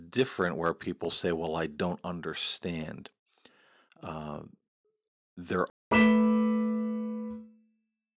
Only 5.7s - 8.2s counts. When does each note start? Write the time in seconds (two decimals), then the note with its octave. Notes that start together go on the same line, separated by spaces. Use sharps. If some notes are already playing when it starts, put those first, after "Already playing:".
5.91 A3 B4 D6 B6 E7 G7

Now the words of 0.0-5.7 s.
different where people say, Well, I don't understand, uh, there